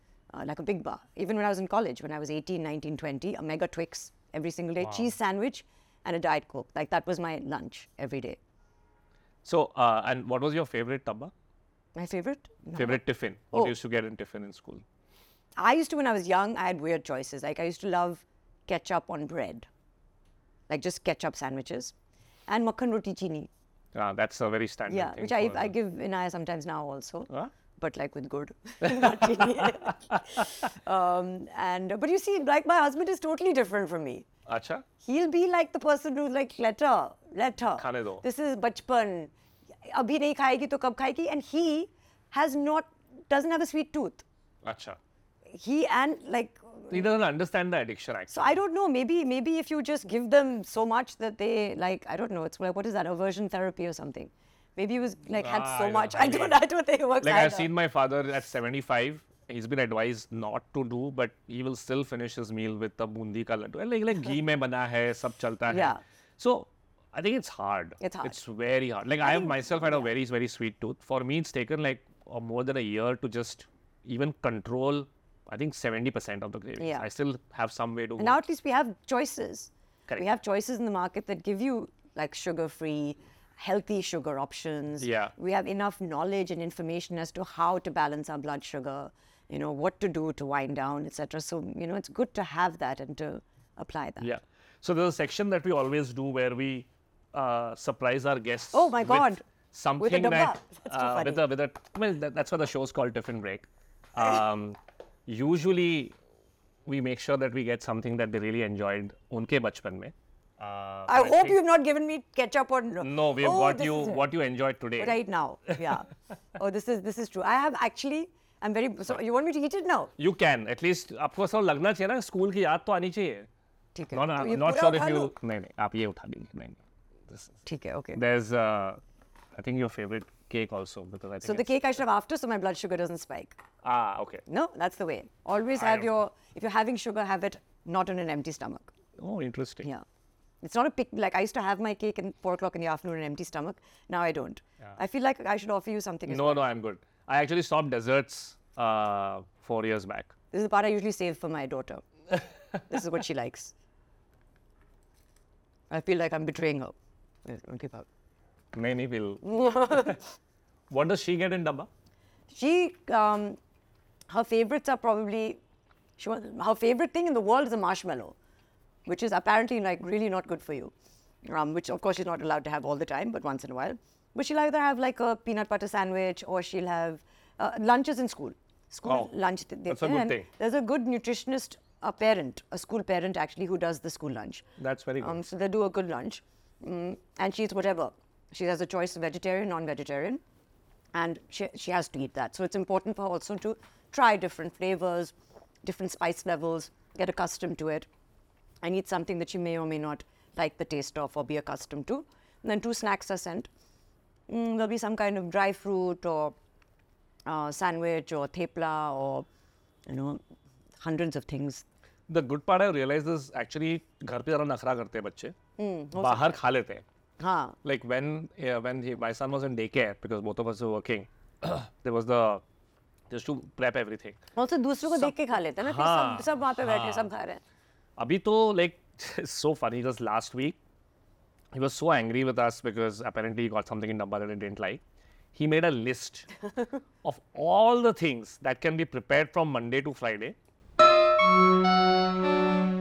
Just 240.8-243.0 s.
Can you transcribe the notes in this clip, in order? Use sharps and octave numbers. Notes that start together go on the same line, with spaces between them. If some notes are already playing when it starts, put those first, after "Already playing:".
F4 D#5 E6
F#3 C#6
F#5
D4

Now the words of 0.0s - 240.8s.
uh, like a big bar. Even when I was in college, when I was 18, 19, 20, a mega Twix every single day, cheese sandwich, and a Diet Coke. Like that was my lunch every day. So, uh, and what was your favorite dabba? My favorite? No. Favorite tiffin? What Oh. you used to get in tiffin in school? I used to, when I was young, I had weird choices. Like I used to love ketchup on bread, like just ketchup sandwiches, and makhan roti chini. Uh, that's a very standard Yeah, thing. which I, I give Inaya sometimes now also, Huh? but like with good. Not chini. um, and but you see, like my husband is totally different from me. Acha? He'll be like the person who's like, let her, let her. Khane do. This is bachpan. Abhi nahi khayegi to kab khayegi? And he has not, doesn't have a sweet tooth. Acha. He and like. He doesn't understand the addiction actually. So I don't know. Maybe maybe if you just give them so much that they like, I don't know. It's like what is that? Aversion therapy or something. Maybe he was like had ah, so I much. I don't. I don't think it works. Like either. I've seen my father at 75 He's been advised not to do, but he will still finish his meal with the bundi ka laddu. Like, like ghee mein bana hai, sab chalta hai. Yeah. So I think it's hard. It's hard. It's very hard. Like I, have myself had a very very sweet tooth. For me, it's taken like uh, more than a year to just even control. I think 70% of the cravings. Yeah. I still have some way to. And now at least we have choices. Correct. We have choices in the market that give you like sugar-free, healthy sugar options. Yeah. We have enough knowledge and information as to how to balance our blood sugar. You know what to do to wind down, etc. So you know it's good to have that and to apply that. Yeah. So there's a section that we always do where we uh, surprise our guests. Oh my with God. Something dabba. that That's too uh, with a with a well that, that's why the show's called Tiffin Break. Um, usually we make sure that we get something that they really enjoyed unke bachpan mein. Uh, I hope think- you've not given me ketchup or No, we've Oh, got you what you enjoyed today. right now. Yeah. oh, this is this is true. I have actually. I'm very. So you want me to eat it now? You can at least आपको सब लगना चाहिए ना school की याद तो आनी चाहिए. ठीक है. Not, तो ये not पूरा sure if उठा you लूं? नहीं नहीं आप ये उठा दीजिए नहीं नहीं. This is- ठीक है. Okay. There's, uh, I think your favorite cake also because I think So the it's- cake I should have after, so my blood sugar doesn't spike. ah okay. No, that's the way. Always I have don't- your. If you're having sugar, have it not on an empty stomach. Oh, interesting. Yeah. It's not a pick. Like I used to have my cake at four o'clock in the afternoon on an empty stomach. Now I don't. Yeah. I feel like I should offer you something. as No, no, I'm good. I actually stopped desserts uh, four years back. This is the part I usually save for my daughter. this is what she likes. I feel like I'm betraying her. Don't keep up. Many will. what does she get in Dabba? She, um, her favorites are probably, she her favorite thing in the world is a marshmallow, which is apparently like really not good for you. Um, which of course she's not allowed to have all the time, but once in a while. But she'll either have like a peanut butter sandwich or she'll have uh, lunches in school. School Oh, lunch. th- they- that's a good and thing. There's a good nutritionist, a parent, a school parent actually, who does the school lunch. That's very good. Um, so they do a good lunch, mm, and she's whatever. She has a choice of vegetarian, non-vegetarian, and she, she has to eat that. So it's important for her also to try different flavors, different spice levels, get accustomed to it, and eat something that she may or may not like the taste of or be accustomed to. And then two snacks are sent. Mm, there'll be some kind of dry fruit or uh, sandwich or thepla or you know hundreds of things. The good part I realized is actually घर पे ज़रा नखरा करते हैं बच्चे बाहर खा लेते हैं हाँ like when uh, when he, my son was in daycare because both of us were working there was the just to prep everything also दूसरों को देख के खा लेते हैं ना कि हाँ, सब सब वहाँ पे बैठे हाँ। सब खा रहे हैं Abhi to like so funny just last week he was so angry with us because apparently he got something in number that he didn't like. He made a list of all the things that can be prepared from monday to friday.